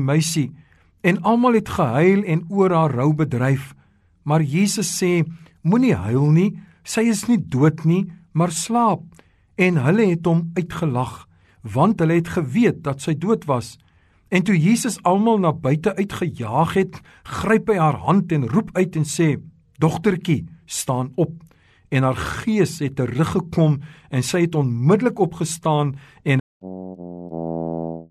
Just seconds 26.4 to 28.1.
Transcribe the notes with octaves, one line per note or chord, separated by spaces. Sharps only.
F#2
F2
E2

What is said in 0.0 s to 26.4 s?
meisie en almal het gehuil en oor haar rou bedryf. Maar Jesus sê: Moenie huil nie, sy is nie dood nie, maar slaap. En hulle het hom uitgelag, want hulle het geweet dat sy dood was. En toe Jesus almal na buite uitgejaag het, gryp hy haar hand en roep uit en sê: "Dogtertjie, staan op." En haar gees het teruggekom en sy het onmiddellik opgestaan en